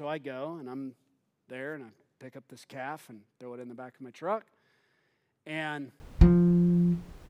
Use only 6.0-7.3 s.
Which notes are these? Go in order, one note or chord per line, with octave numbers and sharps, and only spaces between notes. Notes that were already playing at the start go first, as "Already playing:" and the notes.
F3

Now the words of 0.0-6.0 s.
I go, and I'm there, and I pick up this calf and throw it in the back of my truck. And